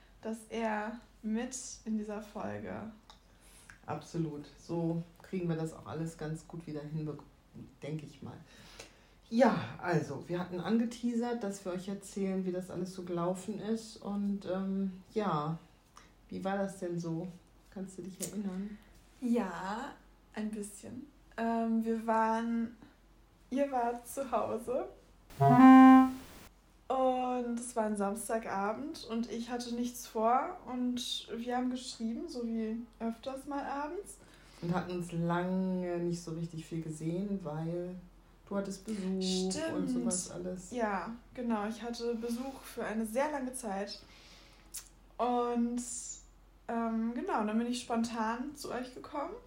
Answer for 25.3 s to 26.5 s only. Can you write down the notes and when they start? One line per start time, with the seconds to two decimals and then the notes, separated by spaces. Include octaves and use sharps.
25.40 C#3
25.49 B3
25.59 C4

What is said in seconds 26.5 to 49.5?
und es war ein Samstagabend und ich hatte nichts vor und wir haben geschrieben, so wie öfters mal abends. Und hatten uns lange nicht so richtig viel gesehen, weil du hattest Besuch Stimmt. und sowas alles. Ja, genau. Ich hatte Besuch für eine sehr lange Zeit. Und ähm, genau, dann bin ich spontan zu euch gekommen.